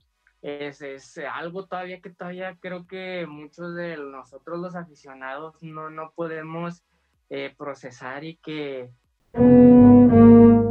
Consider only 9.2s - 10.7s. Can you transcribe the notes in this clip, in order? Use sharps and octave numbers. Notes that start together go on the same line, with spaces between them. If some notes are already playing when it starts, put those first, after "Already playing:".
F1 F2 C#3 B3
G#1 G#2
G#1 G#2 A#3